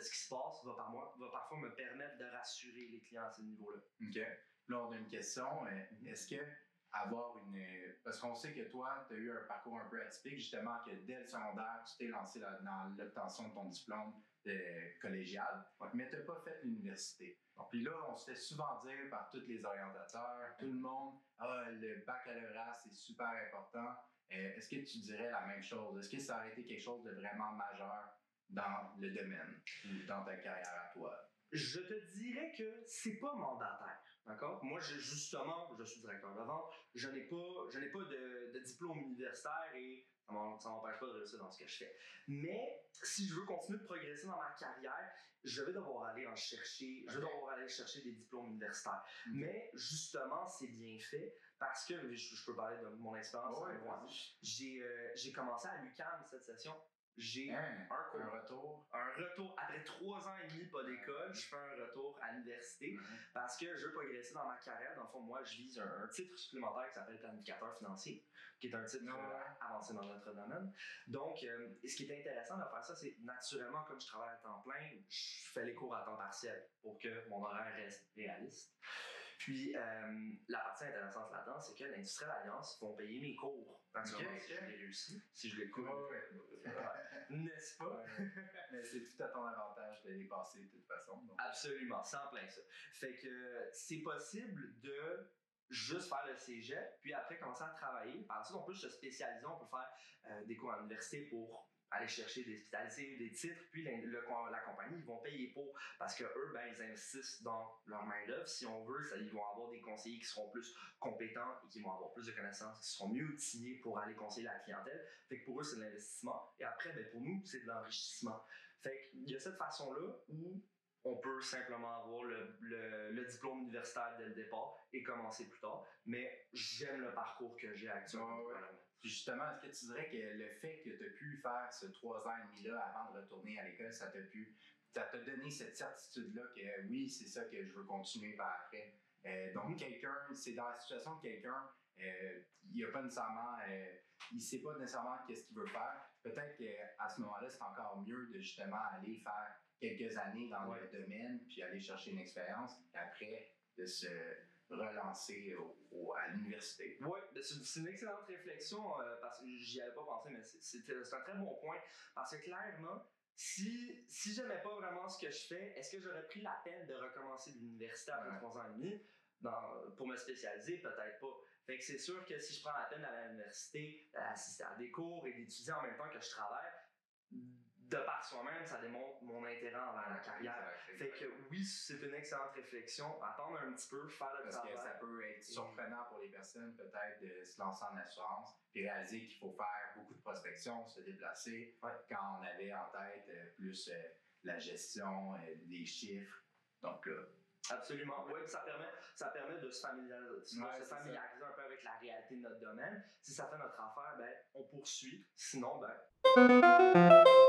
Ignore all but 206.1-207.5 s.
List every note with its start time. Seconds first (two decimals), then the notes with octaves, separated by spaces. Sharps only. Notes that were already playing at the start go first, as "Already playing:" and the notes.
206.25 C5
206.36 B3
206.49 B3
206.62 F4
206.79 F#4
206.94 F3
207.10 E5
207.25 C5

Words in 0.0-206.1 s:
ce qui se passe va, par moi, va parfois me permettre de rassurer les clients à ce niveau-là. OK. Là, on a une question. Euh, Est-ce que avoir une. Parce qu'on sait que toi, tu as eu un parcours un peu atypique, justement, que dès le secondaire, tu t'es lancé dans l'obtention de ton diplôme euh, collégial, Ouais. mais tu n'as pas fait l'université. Puis là, on se fait souvent dire par tous les orientateurs, tout le monde, ah, le baccalauréat, c'est super important. Euh, Est-ce que tu dirais la même chose? Est-ce que ça aurait été quelque chose de vraiment majeur dans le domaine ou dans ta carrière à toi? Je te dirais que c'est pas mandataire, d'accord? Moi, je- justement, je suis directeur de vente, je n'ai pas, je n'ai pas de, de diplôme universitaire et ça m'empêche pas de réussir dans ce que je fais. Mais si je veux continuer de progresser dans ma carrière, je vais devoir aller en chercher, je vais devoir aller chercher des diplômes universitaires. Ok. Mais justement, c'est bien fait parce que je, je peux parler de mon expérience. Ouais. J'ai euh, j'ai commencé à l'UQAM cette session. J'ai Hein? un cours Un retour? un retour, après trois ans et demi pas d'école, je fais un retour à l'université parce que je veux progresser dans ma carrière. Dans le fond, moi, je vise un, un titre supplémentaire qui s'appelle planificateur financier, qui est un titre euh, avancé dans notre domaine. Donc, euh, ce qui est intéressant de faire ça, c'est naturellement, comme je travaille à temps plein, je fais les cours à temps partiel pour que mon horaire reste réaliste. Puis, euh, la partie intéressante là-dedans, c'est que l'industrie Alliance vont payer mes cours. Naturellement, Ok, si ok. je les réussis, si je les cours. Ouais, N'est-ce pas? Mais c'est tout à ton avantage de les passer de toute façon. donc. Absolument, c'est en plein ça. Fait que c'est possible de juste faire le cégep, puis après commencer à travailler. Par la suite, on peut se spécialiser, on peut faire euh, des cours à l'université pour aller chercher des spécialités, des titres, puis la compagnie, ils vont payer pour, parce que eux, ben, ils investissent dans leur main-d'œuvre. Si on veut, ça, ils vont avoir des conseillers qui seront plus compétents et qui vont avoir plus de connaissances, qui seront mieux outillés pour aller conseiller la clientèle. Fait que pour eux, c'est de l'investissement. Et après, ben, pour nous, c'est de l'enrichissement. Fait qu'il y a cette façon-là où on peut simplement avoir le, le- le diplôme universitaire dès le départ et commencer plus tard. Mais j'aime le parcours que j'ai actuellement. Ouais. Puis justement, est-ce que tu dirais que le fait que tu as pu faire ce trois ans et demi-là avant de retourner à l'école, ça t'a pu. Ça t'a donné cette certitude-là que oui, c'est ça que je veux continuer par après? Euh, donc, Mhm. quelqu'un, c'est dans la situation de quelqu'un, euh, il a pas nécessairement. euh, il sait pas nécessairement qu'est-ce qu'il veut faire. Peut-être qu'à ce moment-là, c'est encore mieux de justement aller faire quelques années dans Ouais. le domaine, puis aller chercher une expérience, et après de se relancer au- au- à l'université. Oui, ben, c'est une excellente réflexion euh, parce que j'y avais pas pensé, mais c'est- un très bon point. Parce que clairement, si, si j'aimais pas vraiment ce que je fais, est-ce que j'aurais pris la peine de recommencer l'université après Ouais. trois ans et demi? Dans- pour me spécialiser? Peut-être pas. Fait que c'est sûr que si je prends la peine d'aller à l'université, d'assister à des cours et d'étudier en même temps que je travaille, de par soi-même, ça démontre mon intérêt envers la carrière. Fait que oui, c'est une excellente réflexion. Attendre un petit peu, faire le Parce travail. que ça peut être surprenant pour les personnes peut-être de se lancer en assurance puis réaliser qu'il faut faire beaucoup de prospection, se déplacer quand on avait en tête euh, plus euh, la gestion euh, des chiffres. Donc là, Absolument. Oui, ça permet, ça permet de se familiariser, se familiariser un peu avec la réalité de notre domaine. Si ça fait notre affaire, ben, on poursuit. Sinon, ben,